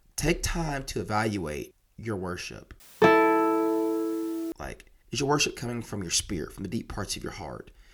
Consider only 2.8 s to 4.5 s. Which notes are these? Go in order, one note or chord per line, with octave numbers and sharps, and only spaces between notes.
E4 A4